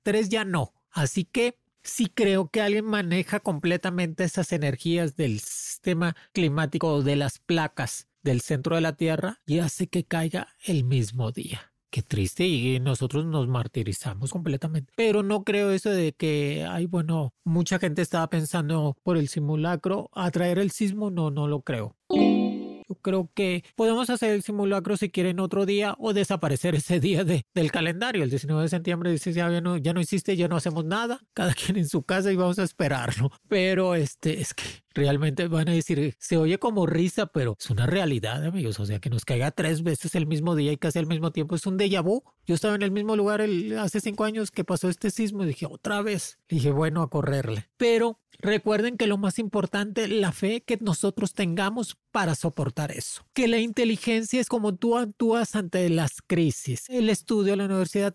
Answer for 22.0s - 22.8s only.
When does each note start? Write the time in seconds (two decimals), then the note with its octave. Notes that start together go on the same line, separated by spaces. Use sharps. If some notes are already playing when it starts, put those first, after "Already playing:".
22.10 F#4
22.13 D4
22.16 G#3
22.18 F4
22.21 B3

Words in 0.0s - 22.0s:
tres ya no. Así que sí creo que alguien maneja completamente esas energías del sistema climático de las placas del centro de la Tierra y hace que caiga el mismo día. Qué triste y nosotros nos martirizamos completamente. Pero no creo eso de que, ay, bueno, mucha gente estaba pensando por el simulacro atraer el sismo. No, no lo creo.